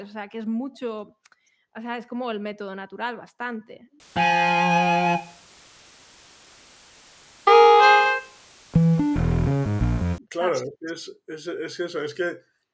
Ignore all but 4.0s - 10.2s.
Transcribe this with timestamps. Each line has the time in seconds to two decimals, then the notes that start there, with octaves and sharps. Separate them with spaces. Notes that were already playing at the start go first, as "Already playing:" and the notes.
4.17 F3 G#5
7.47 G#4 A#4
7.81 C5
8.75 E3
8.99 D4
9.16 E1
9.47 C#3
9.66 G#2
9.81 A#1
10.01 F2